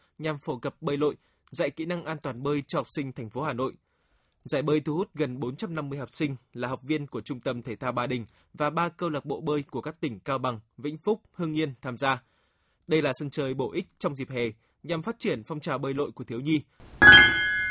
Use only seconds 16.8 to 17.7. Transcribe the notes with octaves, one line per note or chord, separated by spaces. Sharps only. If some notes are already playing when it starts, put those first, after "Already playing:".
G#6
F#6
G7
C7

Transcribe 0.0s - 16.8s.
nhằm phổ cập bơi lội, dạy kỹ năng an toàn bơi cho học sinh thành phố Hà Nội. Giải bơi thu hút gần 450 học sinh là học viên của Trung tâm Thể thao Ba Đình và ba câu lạc bộ bơi của các tỉnh Cao Bằng, Vĩnh Phúc, Hưng Yên tham gia. Đây là sân chơi bổ ích trong dịp hè nhằm phát triển phong trào bơi lội của thiếu nhi,